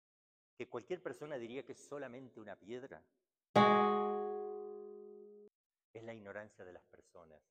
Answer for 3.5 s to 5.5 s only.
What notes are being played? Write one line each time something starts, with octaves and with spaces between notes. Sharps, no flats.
G#3 F#4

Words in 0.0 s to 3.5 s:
que cualquier persona diría que es solamente una piedra,